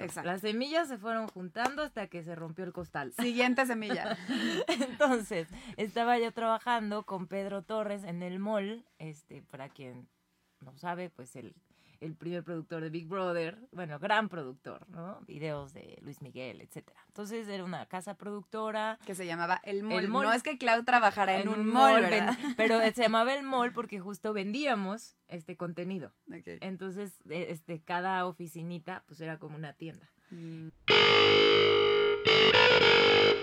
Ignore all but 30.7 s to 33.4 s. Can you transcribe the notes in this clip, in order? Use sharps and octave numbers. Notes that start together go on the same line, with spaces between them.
G#4 A#4
G4 A4
A4 B4
A4
G#4 A#4